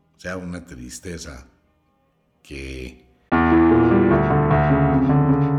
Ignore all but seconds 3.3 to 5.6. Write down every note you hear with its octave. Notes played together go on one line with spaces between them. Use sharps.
E2
E3
A#2
G3
D2
D3
D2
C#3
F2
D3
C#3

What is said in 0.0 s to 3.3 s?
O sea, una tristeza que